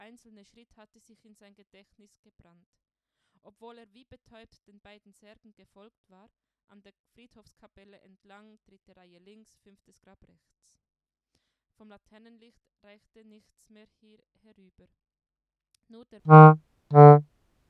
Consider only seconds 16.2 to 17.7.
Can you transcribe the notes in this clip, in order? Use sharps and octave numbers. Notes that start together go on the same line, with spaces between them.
D#3
D3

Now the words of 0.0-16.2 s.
einzelne Schritt hatte sich in sein Gedächtnis gebrannt. Obwohl er wie betäubt den beiden Särgen gefolgt war, an der Friedhofskapelle entlang, dritte Reihe links, fünftes Grab rechts. Vom Laternenlicht reichte nichts mehr hier herüber. Nur der